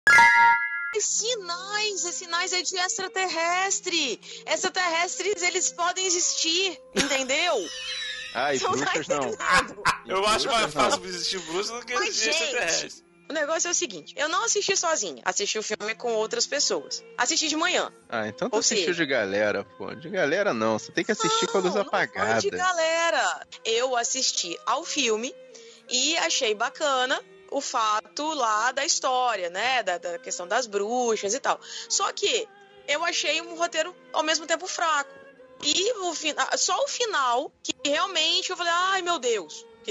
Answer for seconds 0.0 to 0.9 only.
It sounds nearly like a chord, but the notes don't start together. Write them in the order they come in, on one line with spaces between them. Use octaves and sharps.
G#6 F6 C7 B6 A#5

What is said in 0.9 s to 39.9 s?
Ai, sinais, esses sinais é de extraterrestre. Extraterrestres, eles podem existir, entendeu? Você não tá bruxas não. Eu acho mais Bruxas fácil existir bruxa do que Mas, existir gente, extraterrestre. O negócio é o seguinte: eu não assisti sozinha, assisti o filme com outras pessoas. Assisti de manhã. Ah, então tu Ou assistiu seja- de galera, pô. De galera não. Você tem que assistir com a luz Não, não apagada. de galera. Eu assisti ao filme e achei bacana o fato lá da história, né? Da, da questão das bruxas e tal. Só que eu achei um roteiro ao mesmo tempo fraco. E o fin- ah, só o final que realmente eu falei, ai meu Deus, que